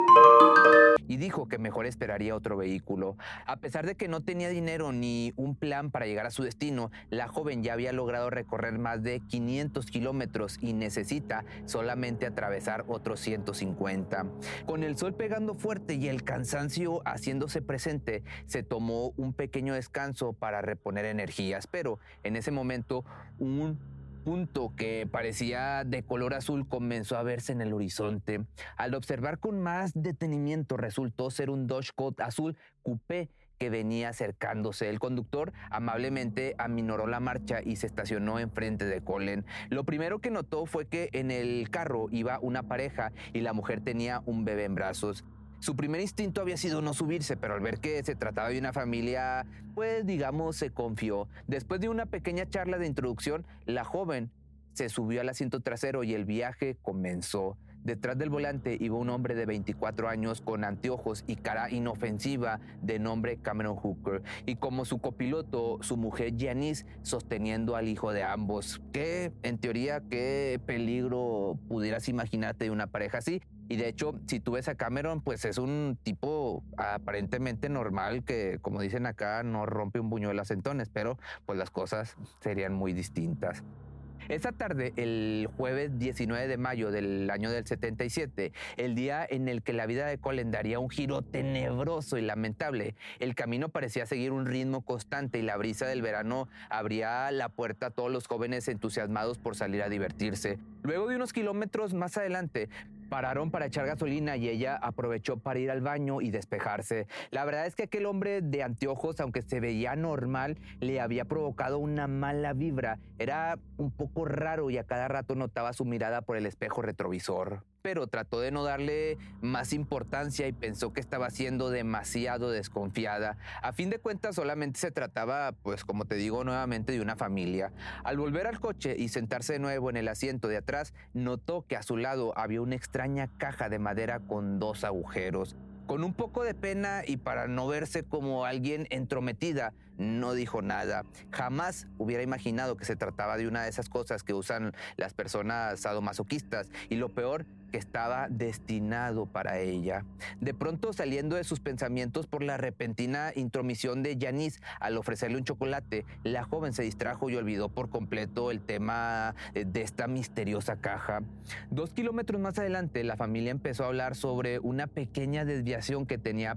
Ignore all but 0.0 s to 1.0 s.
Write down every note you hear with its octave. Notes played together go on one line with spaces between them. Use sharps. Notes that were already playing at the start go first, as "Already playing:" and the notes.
Already playing: F4 A#5
C6
A#4 D5
D6
D#4 D#6
G6
A#4 D5
A6